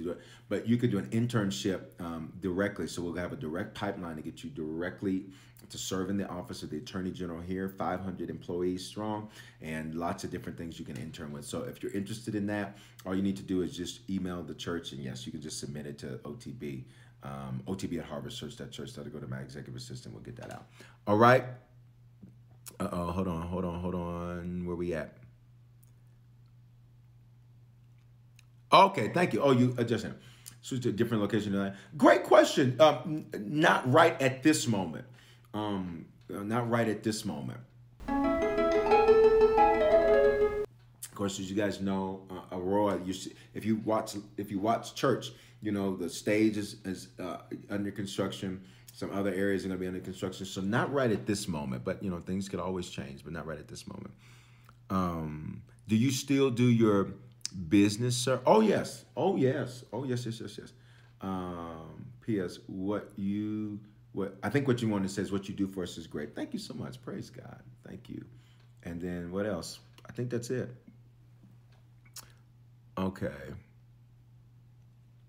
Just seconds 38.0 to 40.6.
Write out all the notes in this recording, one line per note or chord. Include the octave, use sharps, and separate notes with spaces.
C#4
E4
G#4
E4
G#4
A5
A4 G#5
A4
A4
A4
E4 G#5
E4
D#5
G#4 E5
C#5
G#4
C#5
G#4 C#5
G#4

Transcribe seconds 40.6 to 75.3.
Of course, as you guys know, uh, Aurora. You see, if you watch if you watch church, you know the stage is, is uh, under construction. Some other areas are going to be under construction. So not right at this moment, but you know things could always change. But not right at this moment. Um, do you still do your business, sir? Oh yes. Oh yes. Oh yes. Yes. Yes. Yes. Um, P.S. What you what I think what you want to say is what you do for us is great. Thank you so much. Praise God. Thank you. And then what else? I think that's it. Okay.